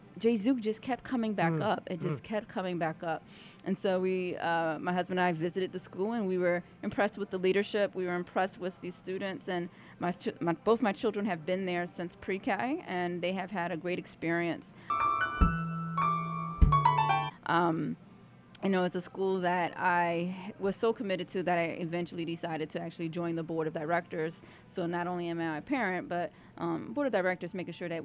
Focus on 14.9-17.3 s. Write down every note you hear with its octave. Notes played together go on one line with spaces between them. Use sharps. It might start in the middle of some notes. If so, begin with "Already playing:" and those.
Already playing: C#6 D6 E6
D6
F#6
E3 E6
C#6
D6
D3
C#6
B5
A5
G5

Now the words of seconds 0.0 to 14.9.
Gesu just kept coming back Mm. up. It just kept coming back up. And so we, uh, my husband and I, visited the school, and we were impressed with the leadership. We were impressed with the students, and my, my both my children have been there since pre-K, and they have had a great experience.